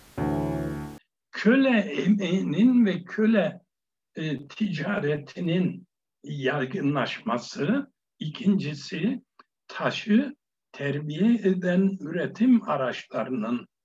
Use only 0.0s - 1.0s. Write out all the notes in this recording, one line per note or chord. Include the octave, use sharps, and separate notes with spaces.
D2 A2 E3